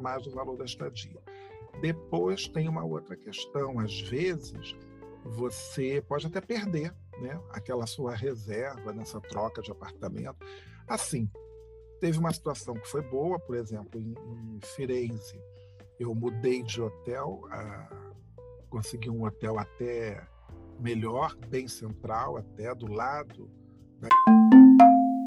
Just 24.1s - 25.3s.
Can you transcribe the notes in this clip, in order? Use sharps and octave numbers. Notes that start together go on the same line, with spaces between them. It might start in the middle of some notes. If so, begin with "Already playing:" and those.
C6
A3
C4
F5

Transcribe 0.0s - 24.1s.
mais do valor da estadia. Depois tem uma outra questão, às vezes você pode até perder né, aquela sua reserva nessa troca de apartamento. Assim, teve uma situação que foi boa, por exemplo, em, em Firenze, eu mudei de hotel, a, consegui um hotel até melhor, bem central, até do lado da